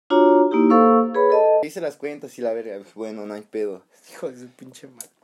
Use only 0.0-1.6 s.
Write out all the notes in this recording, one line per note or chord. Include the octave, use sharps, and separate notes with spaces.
D4 F4 F#4 C#5 A#5
A#3 D#4 E4 G4
A#3 A4 C5 F5 C#6 E6
G#4 B4 C#5 B5
A4 D#5 A5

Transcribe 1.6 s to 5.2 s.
Ahí se las cuentas y la verga. Bueno, no hay pedo. Hijo de su pinche madre.